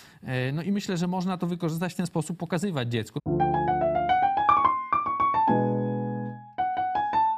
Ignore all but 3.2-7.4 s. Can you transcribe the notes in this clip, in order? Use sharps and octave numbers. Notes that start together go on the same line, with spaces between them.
D2 D3 F3
G5
G#5
F#5
E5
F5
F#5
G5
G#5
D6
C#6
C6
D6
C#6
C#6
A5
B2 G#3 B3 D4 G#5
F#5
F#5
G#5
A5